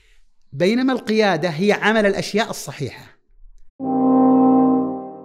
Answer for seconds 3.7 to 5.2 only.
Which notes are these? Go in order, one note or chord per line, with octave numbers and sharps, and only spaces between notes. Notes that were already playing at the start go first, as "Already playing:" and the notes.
G2 D#3 C4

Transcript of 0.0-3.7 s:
بينما القيادة هي عمل الأشياء الصحيحة.